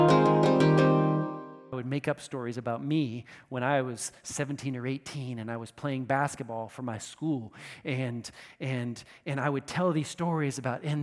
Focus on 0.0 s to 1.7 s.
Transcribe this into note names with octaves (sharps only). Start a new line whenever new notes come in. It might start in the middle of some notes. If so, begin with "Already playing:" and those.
Already playing: D#3 D#4 F4
G#3 C4
D#3
G3 C4
D#3 G4
G3 C4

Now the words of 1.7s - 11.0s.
would make up stories about me when I was 17 or 18 and I was playing basketball for my school. And, and, and I would tell these stories about, and